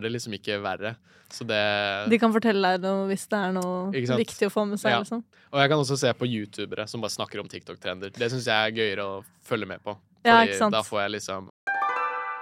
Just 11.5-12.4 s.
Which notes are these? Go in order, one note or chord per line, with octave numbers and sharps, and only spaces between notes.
G5
A5
D6
B4
E6